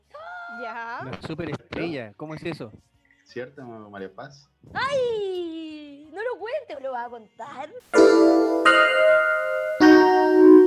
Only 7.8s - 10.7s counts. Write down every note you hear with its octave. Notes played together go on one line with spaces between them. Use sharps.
E4 G4 A4 B4 D5 F5
C5 D#5 F6 F#6 C7
D#4 F#4 A#5 G6